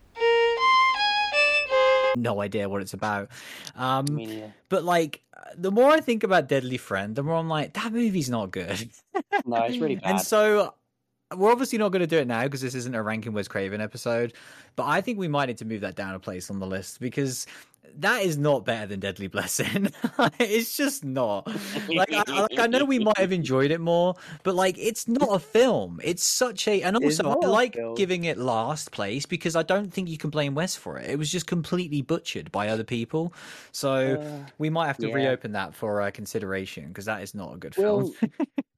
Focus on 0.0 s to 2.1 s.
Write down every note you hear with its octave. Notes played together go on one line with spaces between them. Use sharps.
A#4
C6
G#5
D5 E7
G#4 C5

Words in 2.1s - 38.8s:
no idea what it's about. Um, I mean, yeah. but like, the more I think about Deadly Friend, the more I'm like, that movie's not good. No, it's really bad. And so we're obviously not going to do it now because this isn't a ranking Wes Craven episode, but I think we might need to move that down a place on the list because that is not better than Deadly Blessing. it's just not. Like I, like I know we might have enjoyed it more, but like it's not a film. It's such a and also I like giving it last place because I don't think you can blame Wes for it. It was just completely butchered by other people. So uh, we might have to yeah. reopen that for uh, consideration because that is not a good film. Well,